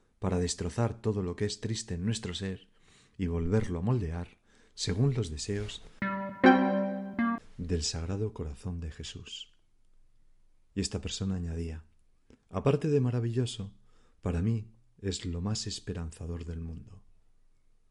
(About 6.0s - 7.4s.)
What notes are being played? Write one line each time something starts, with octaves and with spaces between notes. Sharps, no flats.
G3
G3 C4 F#4 G5
A#3